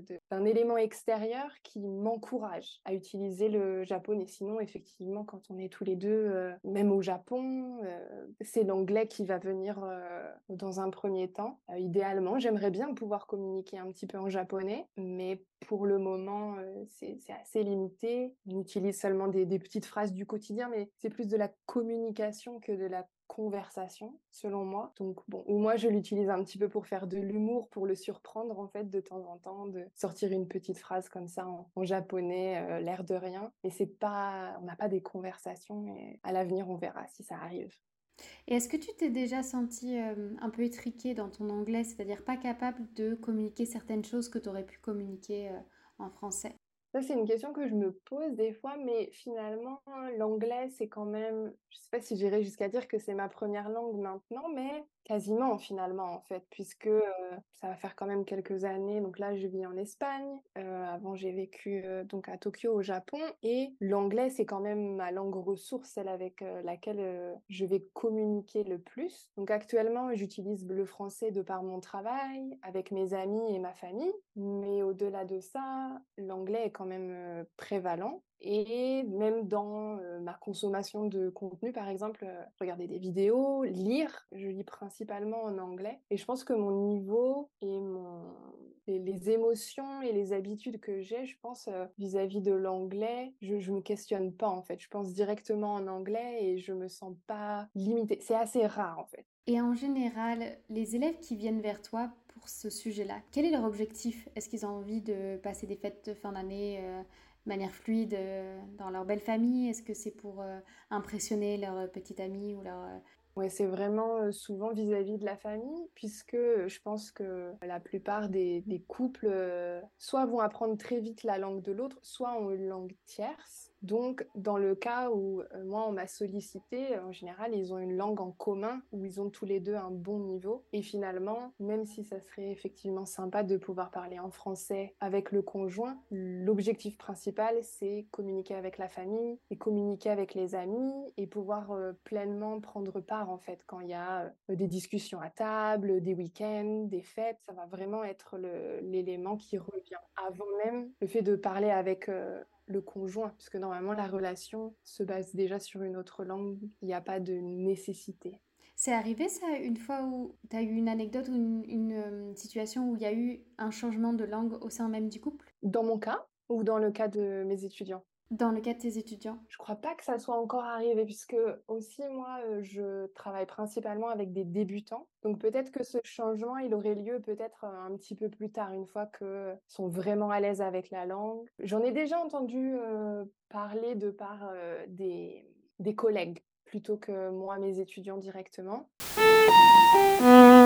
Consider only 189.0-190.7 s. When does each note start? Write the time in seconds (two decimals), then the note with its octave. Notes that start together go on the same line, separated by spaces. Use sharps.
189.19 A4
189.51 A#5
189.93 G4
190.22 B3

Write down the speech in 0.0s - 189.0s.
d'un élément extérieur qui m'encourage à utiliser le japonais. Sinon, effectivement, quand on est tous les deux, euh, même au Japon, euh, c'est l'anglais qui va venir euh, dans un premier temps. idéalement, j'aimerais bien pouvoir communiquer un petit peu en japonais, mais pour le moment, c'est assez limité. On utilise seulement des, des petites phrases du quotidien, mais c'est plus de la communication que de la conversation, selon moi. Donc, bon, ou moi, je l'utilise un petit peu pour faire de l'humour, pour le surprendre, en fait, de temps en temps, de sortir une petite phrase comme ça en, japonais, euh, l'air de rien. Mais c'est pas, on n'a pas des conversations, et à l'avenir, on verra si ça arrive. Et est-ce que tu t'es déjà senti euh, un peu étriqué dans ton anglais, c'est-à-dire pas capable de communiquer certaines choses que tu aurais pu communiquer euh, en français? Ça, c'est une question que je me pose des fois, mais finalement, l'anglais, c'est quand même, je sais pas si j'irai jusqu'à dire que c'est ma première langue maintenant, mais Quasiment finalement en fait, puisque euh, ça va faire quand même quelques années. Donc là, je vis en Espagne. Euh, avant, j'ai vécu euh, donc à Tokyo au Japon. Et l'anglais, c'est quand même ma langue ressource, celle avec laquelle je vais communiquer le plus. Donc actuellement, j'utilise le français de par mon travail, avec mes amis et ma famille. Mais au-delà de ça, l'anglais est quand même prévalent. Et même dans euh, ma consommation de contenu, par exemple, euh, regarder des vidéos, lire, je lis principalement en anglais. Et je pense que mon niveau et les, émotions et les habitudes que j'ai, je pense, euh, vis-à-vis de l'anglais, je ne me questionne pas en fait. Je pense directement en anglais et je me sens pas limitée. C'est assez rare en fait. Et en général, les élèves qui viennent vers toi pour ce sujet-là, quel est leur objectif? Est-ce qu'ils ont envie de passer des fêtes de fin d'année manière fluide euh, dans leur belle famille? Est-ce que c'est pour euh, impressionner leur petite amie ou leur... Euh, oui, c'est vraiment souvent vis-à-vis de la famille, puisque je pense que la plupart des, des couples soit vont apprendre très vite la langue de l'autre, soit ont une langue tierce. Donc, dans le cas où euh, moi, on m'a sollicité, en général, ils ont une langue en commun où ils ont tous les deux un bon niveau. Et finalement, même si ça serait effectivement sympa de pouvoir parler en français avec le conjoint, l'objectif principal, c'est communiquer avec la famille et communiquer avec les amis et pouvoir euh, pleinement prendre part, en fait, quand il y a euh, des discussions à table, des week-ends, des fêtes. Ça va vraiment être l'élément qui revient. Avant même le fait de parler avec le conjoint, puisque normalement la relation se base déjà sur une autre langue, il n'y a pas de nécessité. C'est arrivé ça une fois où tu as eu une anecdote ou une, euh, situation où il y a eu un changement de langue au sein même du couple? Dans mon cas ou dans le cas de mes étudiants? Dans le cas de tes étudiants? Je crois pas que ça soit encore arrivé, puisque aussi moi, euh, je travaille principalement avec des débutants. Donc peut-être que ce changement, il aurait lieu peut-être euh, un petit peu plus tard, une fois qu'ils sont vraiment à l'aise avec la langue. J'en ai déjà entendu euh, parler de par des, des collègues plutôt que moi, mes étudiants directement.